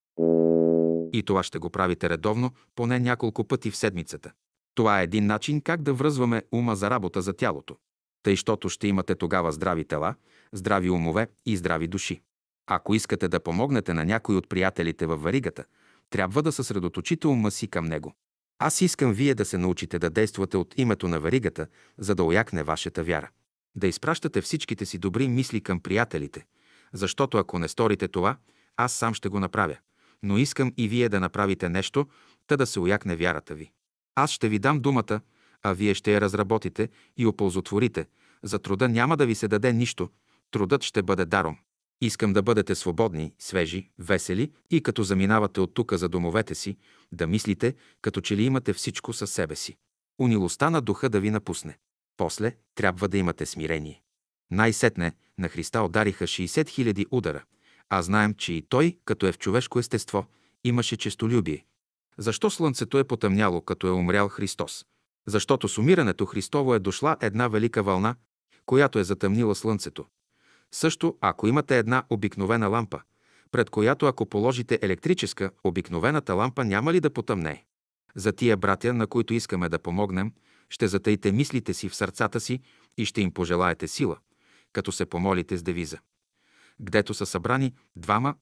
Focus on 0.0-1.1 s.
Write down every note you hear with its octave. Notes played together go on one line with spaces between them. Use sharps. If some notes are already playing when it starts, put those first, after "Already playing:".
E2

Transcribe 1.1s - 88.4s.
И това ще го правите редовно, поне няколко пъти в седмицата. Това е един начин как да връзваме ума за работа за тялото. Тъй, щото ще имате тогава здрави тела, здрави умове и здрави души. Ако искате да помогнете на някой от приятелите във варигата, трябва да съсредоточите ума си към него. Аз искам вие да се научите да действате от името на варигата, за да оякне вашата вяра. Да изпращате всичките си добри мисли към приятелите, защото ако не сторите това, аз сам ще го направя. Но искам и вие да направите нещо, та да се оякне вярата ви. Аз ще ви дам думата, а вие ще я разработите и оползотворите. За труда няма да ви се даде нищо, трудът ще бъде даром. Искам да бъдете свободни, свежи, весели и като заминавате от тука за домовете си, да мислите, като че ли имате всичко със себе си. Унилостта на духа да ви напусне. После трябва да имате смирение. Най-сетне на Христа удариха 60 000 удара, а знаем, че и Той, като е в човешко естество, имаше честолюбие. Защо слънцето е потъмняло, като е умрял Христос? Защото с умирането Христово е дошла една велика вълна, която е затъмнила слънцето. Също, ако имате една обикновена лампа, пред която ако положите електрическа, обикновената лампа няма ли да потъмне? За тия братя, на които искаме да помогнем, ще затаите мислите си в сърцата си и ще им пожелаете сила, като се помолите с девиза. Гдето са събрани двама